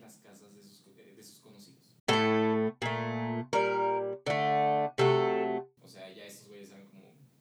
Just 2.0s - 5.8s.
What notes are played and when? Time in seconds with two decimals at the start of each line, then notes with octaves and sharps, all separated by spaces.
2.08 A2 A3 A4
2.82 A#2 A3
3.53 A#2 G3 A#4
4.26 D3 A3
4.98 C3 F#3 A3 A4